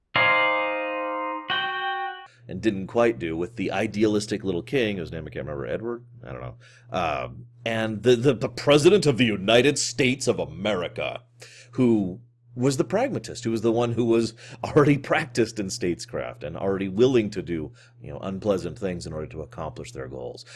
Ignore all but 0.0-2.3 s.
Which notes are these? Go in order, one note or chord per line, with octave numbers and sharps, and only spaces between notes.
D#4 C5 D5 F5 G#5
F#4 G5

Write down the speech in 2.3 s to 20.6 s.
and didn't quite do with the idealistic little king, whose name I can't remember, Edward? I don't know. Um, and the, the, the president of the United States of America, who was the pragmatist, who was the one who was already practiced in statescraft and already willing to do, you know, unpleasant things in order to accomplish their goals.